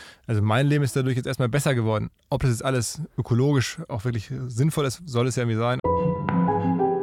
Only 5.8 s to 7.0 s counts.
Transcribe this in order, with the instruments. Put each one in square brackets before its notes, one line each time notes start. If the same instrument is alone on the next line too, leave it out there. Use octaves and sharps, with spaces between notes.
[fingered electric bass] F2 [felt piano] B4 B5
[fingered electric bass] D3 F3
G2
F3 C4
[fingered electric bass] G#2 [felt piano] G#4 G#5
[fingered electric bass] F3 C4
[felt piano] G4 G5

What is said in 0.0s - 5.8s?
also mein Leben ist dadurch jetzt erstmal besser geworden. Ob das jetzt alles ökologisch auch wirklich sinnvoll ist, soll es ja irgendwie sein.